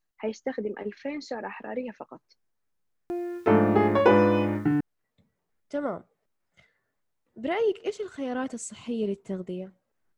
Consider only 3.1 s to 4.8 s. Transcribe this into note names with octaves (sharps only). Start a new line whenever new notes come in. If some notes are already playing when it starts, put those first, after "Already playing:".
Already playing: F4
G#2 F3 A3 D4 F4 A4
G#4
C#5
G#2 G#3 D4 F4 B4
D3